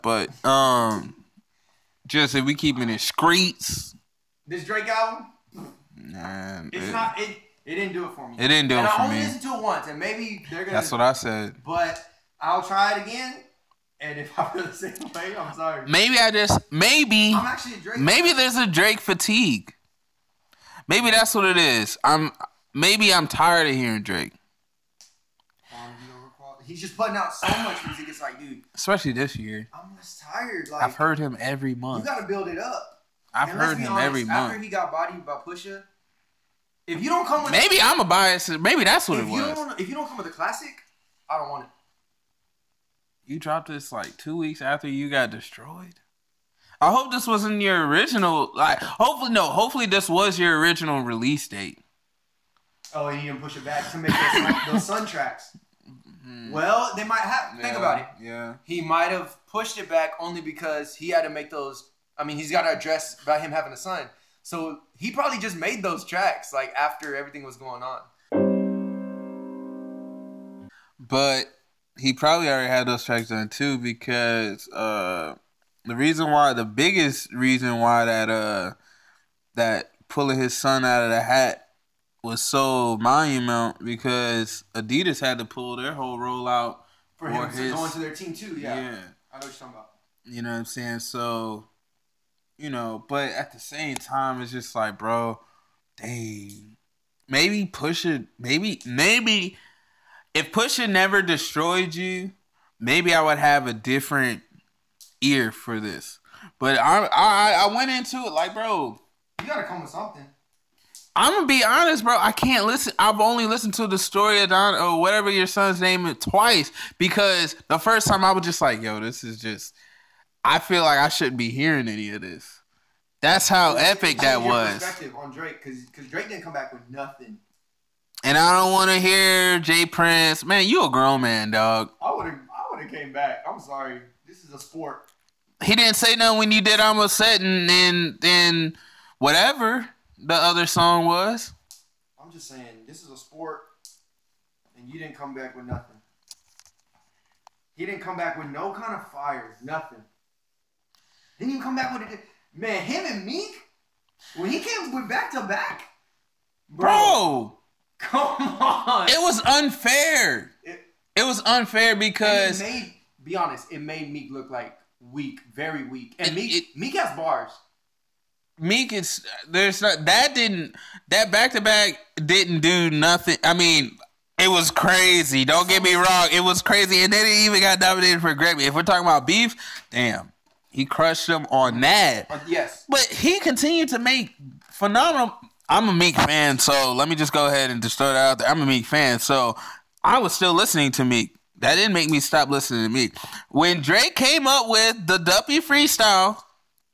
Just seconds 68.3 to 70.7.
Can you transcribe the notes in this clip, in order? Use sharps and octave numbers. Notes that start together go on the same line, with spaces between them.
G3 C4 D#4 C5 C#5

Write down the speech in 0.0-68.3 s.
But um just if we keeping it streets, this Drake album, man, it's it- not it. It didn't do it for me. It didn't do and it I for only me. listened to it once, and maybe they're gonna. that's what I said. But I'll try it again, and if I feel the same way, I'm sorry. Maybe I just maybe I'm actually Drake. maybe there's a Drake fatigue. Maybe that's what it is. I'm maybe I'm tired of hearing Drake, um, quality. He's just putting out so much music. It's like, dude, especially this year. I'm just tired. Like I've heard him every month. you got to build it up. I've And heard him honest, every month. After he got bodied by Pusha, if you don't come with Maybe I'm a bias. Maybe that's what if it you was. don't if you don't come with a classic, I don't want it. You dropped this like two weeks after you got destroyed. I hope this wasn't your original. Like, hopefully, no. Hopefully, this was your original release date. Oh, and you didn't push it back to make those sun, those sun tracks. Mm-hmm. Well, they might have. Think about it. Yeah. He might have pushed it back only because he had to make those. I mean, he's got to address about him having a son. So he probably just made those tracks like after everything was going on.